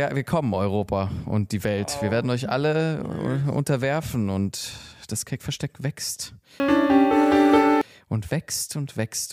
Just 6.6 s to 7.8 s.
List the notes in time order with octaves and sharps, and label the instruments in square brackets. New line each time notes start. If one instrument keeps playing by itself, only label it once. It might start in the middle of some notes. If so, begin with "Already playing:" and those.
Already playing: [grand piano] C#4
[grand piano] D4 [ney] E4
[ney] C#4 [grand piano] G4
[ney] D4 [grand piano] A4
[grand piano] G4
A4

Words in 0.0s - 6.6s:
wir, wir kommen, Europa und die Welt. Wir werden euch alle unterwerfen und das Keckversteck wächst